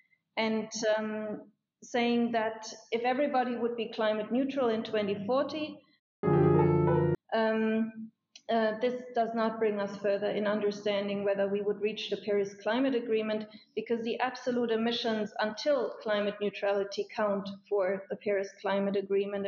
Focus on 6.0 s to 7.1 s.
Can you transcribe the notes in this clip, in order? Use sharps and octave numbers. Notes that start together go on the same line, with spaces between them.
F#2 D3 F3 G#4
G4
G#4
A#4
A4
B4
A#4